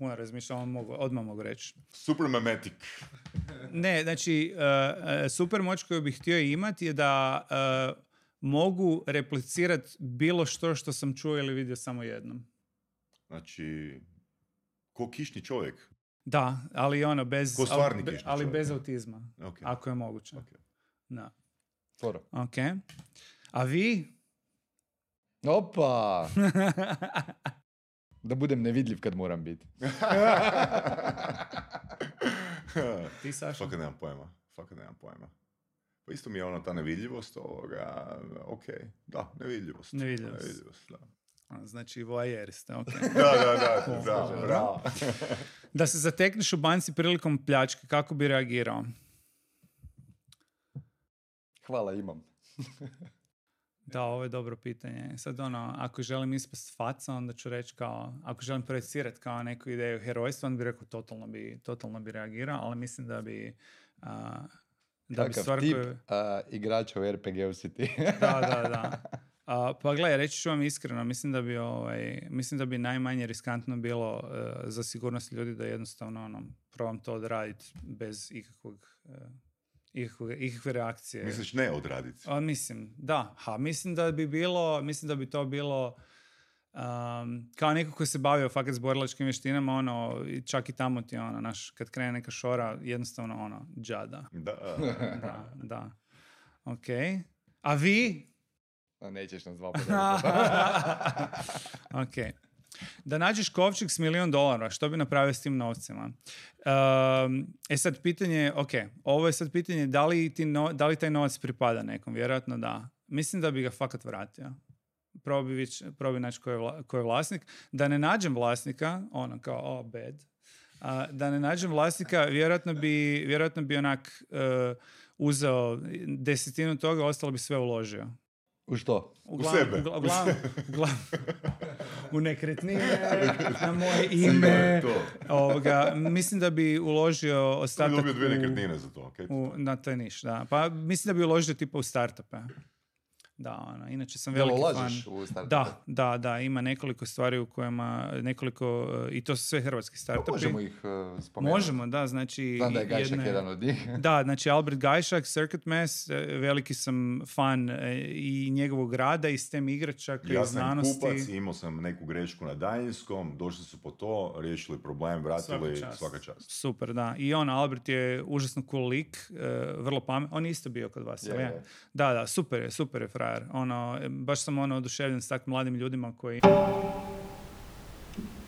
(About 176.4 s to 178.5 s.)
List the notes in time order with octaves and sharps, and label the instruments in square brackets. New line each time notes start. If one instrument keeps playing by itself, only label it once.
[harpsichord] G3 C#4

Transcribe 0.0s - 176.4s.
puno razmišljao, mogu, odmah mogu reći. Super memetik. Ne, znači, uh, uh, super moć koju bih htio imati je da uh, mogu replicirati bilo što što sam čuo ili vidio samo jednom. Znači, ko kišni čovjek. Da, ali ono bez, Ko stvarni ali, ali bez autizma, Ok. ako je moguće. Ok. Da. Ok. A vi? Opa! da budem nevidljiv kad moram biti. Ti, Saša? Fakat nemam pojma. Fakat nemam pojma. Pa isto mi je ona ta nevidljivost ovoga, ok, da, nevidljivost. Nevidljivost. Nevidljivost, da. A, Znači, voajer ste, ok. Da, da, da, da, bravo. Da se zatekneš u banci prilikom pljačke, kako bi reagirao? Hvala, imam. Da, ovo je dobro pitanje. Sad ono, ako želim ispast faca, onda ću reći kao, ako želim projecirati kao neku ideju herojstva, onda bi rekao totalno bi, totalno bi reagirao, ali mislim da bi, a, da bi stvar tip koju- a, igrača u RPG-u si ti. Da, da, da. A, pa gle, reći ću vam iskreno, mislim da bi, ovaj, mislim da bi najmanje riskantno bilo e, za sigurnost ljudi da jednostavno ono, probam to odraditi bez ikakvog, e, ikakvog, ikakve reakcije. Misliš ne odraditi? A, mislim, da. Ha, mislim da bi bilo, mislim da bi to bilo um, kao neko ko se bavio fakat s borilačkim vještinama, ono, čak i tamo ti ono, naš, kad krene neka šora, jednostavno ono, džada. Da. Da, da. Ok. A vi? A nećeš nas dva ok. Da nađeš kovčeg s milion dolara, što bi napravio s tim novcima? Um, e sad pitanje, ok, ovo je sad pitanje da li, ti no, da li taj novac pripada nekom, vjerojatno da. Mislim da bi ga fakat vratio. Probi, probi naći ko je, vla, ko je vlasnik. Da ne nađem vlasnika, ono kao, oh, bad. A, da ne nađem vlasnika, vjerojatno bi, vjerojatno bi onak uh, uzeo desetinu toga, ostalo bi sve uložio. U što? U, sebe. u nekretnine, na moje ime. Ovoga, mislim da bi uložio ostatak... Dobio dvije nekretnine za to, okay. u, na to je niš, da. Pa mislim da bi uložio tipa u startupe. Da, ono, inače sam veliki fan. u Da, da, da, ima nekoliko stvari u kojima, nekoliko, eh, i to su sve hrvatski startupi. možemo ih uh, spomenuti. Možemo, da, znači... Znam da je Gajšak jedne, jedan od njih. da, znači Albert Gajšak, Circuit Mass, eh, veliki sam fan i njegovog rada i STEM igračaka ja i znanosti. Ja sam kupac, imao sam neku grešku na daljinskom, došli su po to, riješili problem, vratili svaka čast. Svaka čast. Super, da. I on, Albert je užasno cool lik, vrlo pamet. On je isto bio kod vas, je, je. Da, da, super je, super je frajer. Ono, baš sam ono oduševljen s takvim mladim ljudima koji